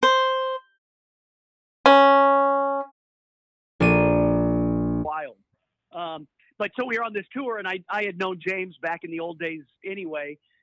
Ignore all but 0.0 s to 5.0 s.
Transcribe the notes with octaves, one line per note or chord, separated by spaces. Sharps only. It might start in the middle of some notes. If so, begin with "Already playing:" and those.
C5
C#4
A#1 D4 D#7